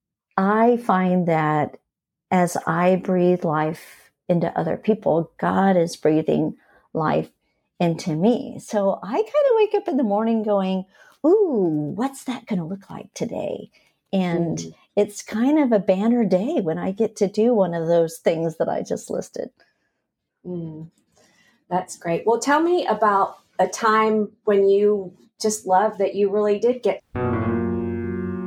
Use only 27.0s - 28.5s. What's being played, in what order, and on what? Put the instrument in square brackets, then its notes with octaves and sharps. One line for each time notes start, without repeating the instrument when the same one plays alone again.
[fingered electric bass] F#2 [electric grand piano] B2
[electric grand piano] A#2
A2
[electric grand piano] A#2 [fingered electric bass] F#3
[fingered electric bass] F#2
F#3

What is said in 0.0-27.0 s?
I find that as I breathe life into other people, God is breathing life into me. So I kind of wake up in the morning going, Ooh, what's that going to look like today? And mm. it's kind of a banner day when I get to do one of those things that I just listed. Mm. That's great. Well, tell me about a time when you just love that you really did get